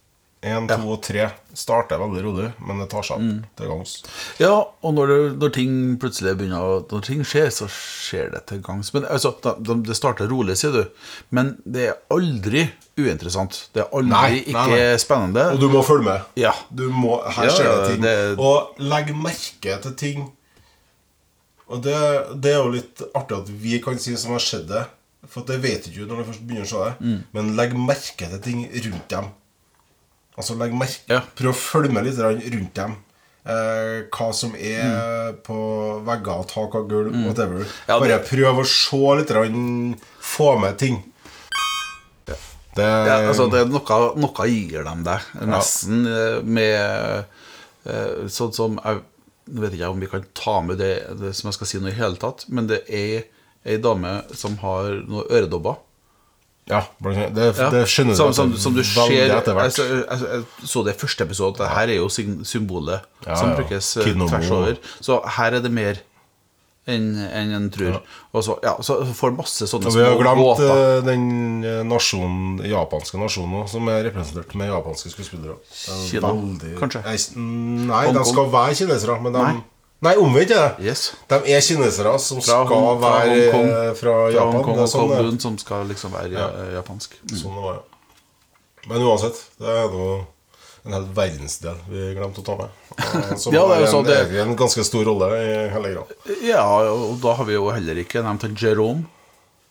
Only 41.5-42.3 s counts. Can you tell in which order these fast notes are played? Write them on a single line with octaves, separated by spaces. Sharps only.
G6 C#6 D#6